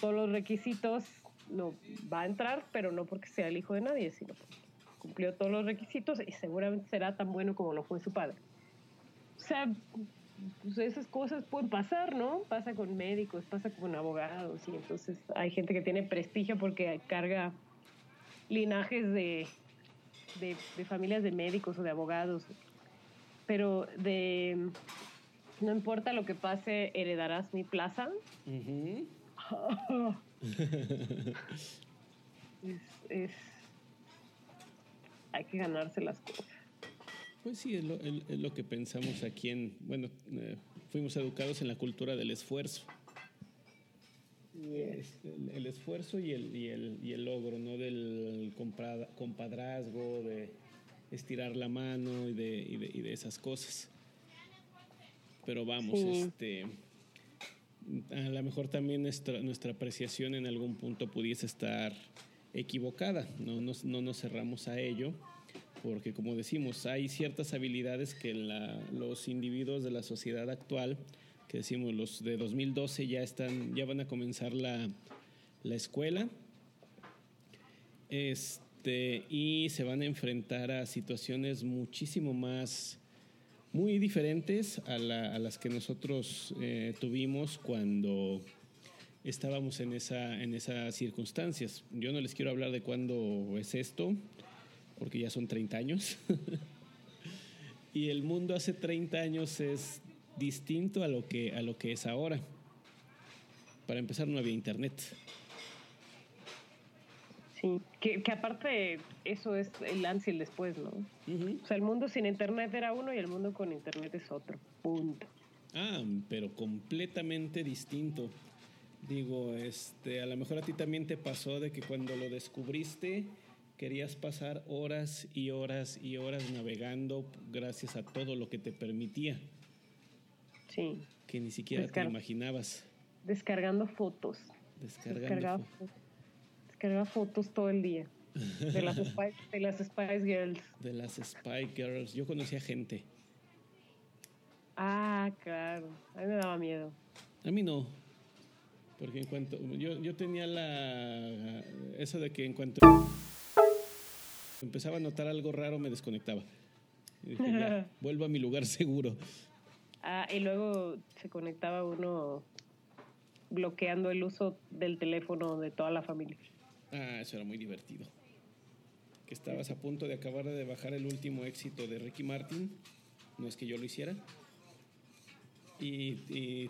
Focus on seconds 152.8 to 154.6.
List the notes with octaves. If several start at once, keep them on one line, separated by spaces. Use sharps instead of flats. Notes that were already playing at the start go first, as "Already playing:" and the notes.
A#1 D3 G#3 E4 A5 D6
G#4 A4 E5